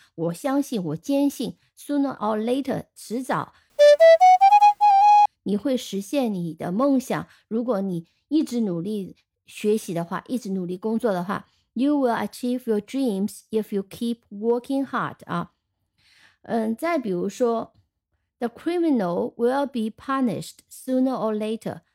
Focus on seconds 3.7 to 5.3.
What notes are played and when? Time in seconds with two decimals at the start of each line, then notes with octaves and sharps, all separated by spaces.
3.79 D5
4.00 E5
4.21 F#5
4.41 G5
4.51 G#5
4.61 G#5
4.81 G#5
4.90 G5
5.01 G#5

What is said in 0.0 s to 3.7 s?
我相信，我坚信，sooner or later，迟早。